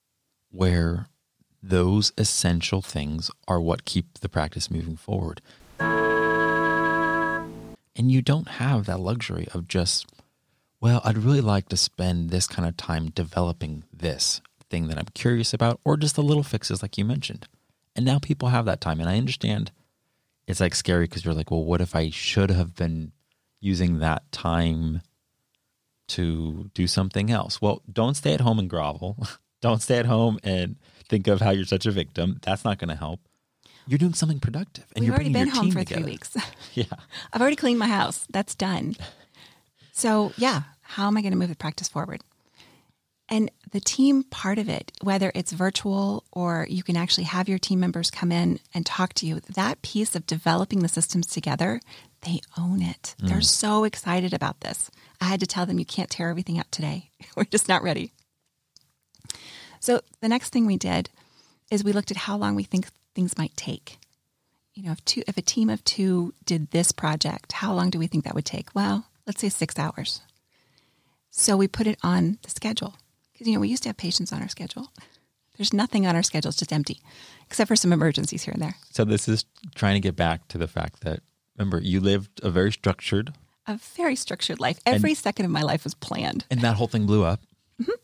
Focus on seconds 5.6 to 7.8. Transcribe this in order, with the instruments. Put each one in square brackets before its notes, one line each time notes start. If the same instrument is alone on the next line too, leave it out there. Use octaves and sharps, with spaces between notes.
[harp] A1 A#3 [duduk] E4 [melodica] C#5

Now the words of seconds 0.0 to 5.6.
where those essential things are what keep the practice moving forward.